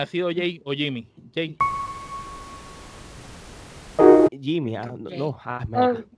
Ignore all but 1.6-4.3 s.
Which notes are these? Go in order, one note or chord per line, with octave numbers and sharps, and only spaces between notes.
C#6
D#4 F4 F#4 G#4 A#4 D#5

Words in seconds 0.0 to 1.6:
¿Ha sido Jay o Jimmy? Jay.